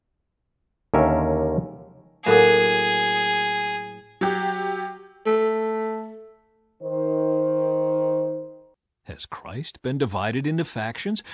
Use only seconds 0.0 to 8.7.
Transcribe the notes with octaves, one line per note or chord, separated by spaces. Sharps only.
D#2 D3 C#4 A#4 E5
A2 F#3 A#3 G#4
F#3 G4
A3
D#3 C5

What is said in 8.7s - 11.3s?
Has Christ been divided into factions?